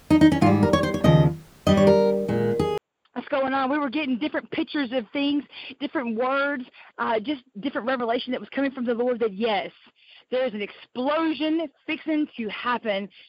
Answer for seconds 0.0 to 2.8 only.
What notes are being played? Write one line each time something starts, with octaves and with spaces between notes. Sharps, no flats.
D#4
D#4
C#4
G#2 G3 F4
A#4
C#5
C5
C#5
D#2 C#3 F3 D#5
G2 G3 D#5
C#5
A#4
A#2 G#3
G#4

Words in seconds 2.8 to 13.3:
what's going on. We were getting different pictures of things, different words, uh, just different revelation that was coming from the Lord that yes, there's an explosion fixing to happen.